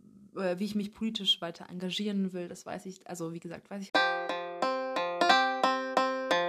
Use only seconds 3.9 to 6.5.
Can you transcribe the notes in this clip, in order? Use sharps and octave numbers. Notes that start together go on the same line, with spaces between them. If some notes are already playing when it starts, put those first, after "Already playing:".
F3 G4
F3
C4
F3
F4
C4 G4
C4
C4
F3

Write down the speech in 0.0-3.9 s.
wie ich mich politisch weiter engagieren will, das weiß ich, also wie gesagt, weiß ich